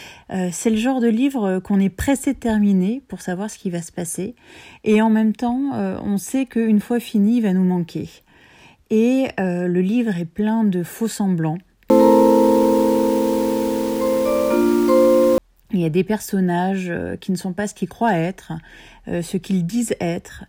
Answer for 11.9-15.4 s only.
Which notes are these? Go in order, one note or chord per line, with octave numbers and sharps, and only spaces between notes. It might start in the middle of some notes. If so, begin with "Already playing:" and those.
Already playing: A3 C4 E4 A4 C5 A5 C6
A#4 A#5
C5 C6
D5 D6
A#3 D4 F4
C5 C6